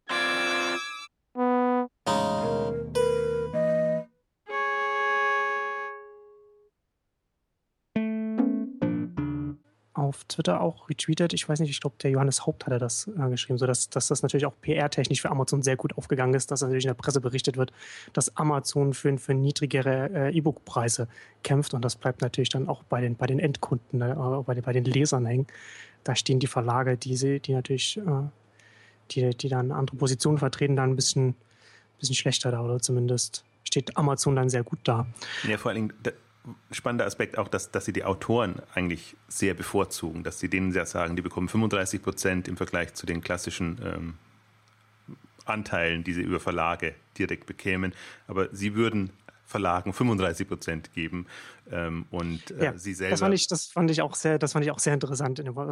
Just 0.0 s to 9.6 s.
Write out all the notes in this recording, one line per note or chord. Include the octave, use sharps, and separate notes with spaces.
C4 F4 D5 D6 E6 G#6
B3
A1 F2 A#2 C#3 G#3 D#4
D#2 B2 A3 A#4
A#4 B4
E3 A#3 D#5
G#4 C#5
A3
A#3 B3 C#4
G#1 A#2 F3 D4
D#2 C#3 D4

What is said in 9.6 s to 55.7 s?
auf Twitter auch retweetet. Ich weiß nicht, ich glaube, der Johannes Haupt hatte das äh, geschrieben, so dass, das natürlich auch PR-technisch für Amazon sehr gut aufgegangen ist, dass natürlich in der Presse berichtet wird, dass Amazon für, für niedrigere äh, E-Book-Preise kämpft und das bleibt natürlich dann auch bei den, bei den Endkunden, äh, bei, den, bei den Lesern hängen. Da stehen die Verlage, die, sie, die natürlich, äh, die, die dann andere Positionen vertreten, dann ein bisschen, bisschen schlechter da oder zumindest steht Amazon dann sehr gut da. Ja, vor allen Dingen, spannender Aspekt auch, dass, dass sie die Autoren eigentlich sehr bevorzugen, dass sie denen sehr sagen, die bekommen 35 Prozent im Vergleich zu den klassischen ähm, Anteilen, die sie über Verlage direkt bekämen. Aber sie würden Verlagen 35 Prozent geben ähm, und äh, ja, sie selber. Das fand ich, das fand ich auch sehr, das fand ich auch sehr interessant, also,